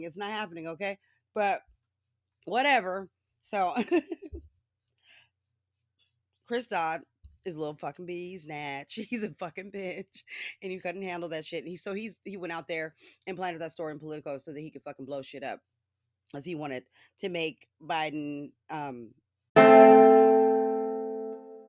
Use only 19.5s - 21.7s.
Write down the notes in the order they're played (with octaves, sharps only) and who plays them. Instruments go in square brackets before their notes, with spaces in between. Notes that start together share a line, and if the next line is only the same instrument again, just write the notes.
[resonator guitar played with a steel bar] A3 C4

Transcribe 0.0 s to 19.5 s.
It's not happening. Okay, but whatever." So Chris Dodd is little fucking bee snatch. He's a fucking bitch, and you couldn't handle that shit. And he so he's he went out there and planted that story in Politico so that he could fucking blow shit up, as he wanted to make Biden um